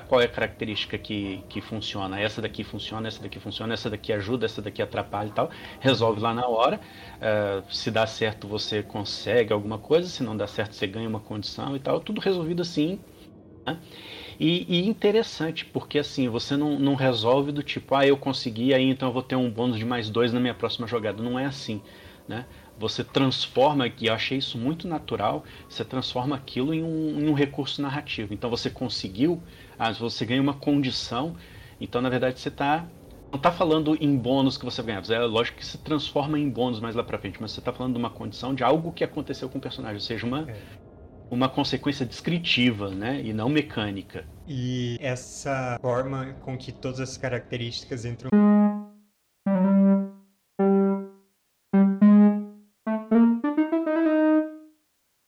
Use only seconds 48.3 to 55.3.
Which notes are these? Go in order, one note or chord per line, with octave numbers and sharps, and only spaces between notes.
G#3
G3
F#3
G3
G3
G3
G#3
A3
A3
A#3
D4
D#4
E4
D#4
E4
D#4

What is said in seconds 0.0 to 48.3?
qual é a característica que, que funciona. Essa daqui funciona, essa daqui funciona, essa daqui ajuda, essa daqui atrapalha e tal. Resolve lá na hora. Uh, se dá certo, você consegue alguma coisa. Se não dá certo, você ganha uma condição e tal. Tudo resolvido assim. Né? E, e, interessante, porque assim, você não, não resolve do tipo, ah, eu consegui, aí então eu vou ter um bônus de mais dois na minha próxima jogada. Não é assim. Né? você transforma, e eu achei isso muito natural, você transforma aquilo em um, em um recurso narrativo. Então você conseguiu, ah, você ganha uma condição, então na verdade você está não está falando em bônus que você ganha, é lógico que se transforma em bônus mais lá para frente, mas você está falando de uma condição de algo que aconteceu com o personagem, ou seja, uma, é. uma consequência descritiva, né, e não mecânica. E essa forma com que todas as características entram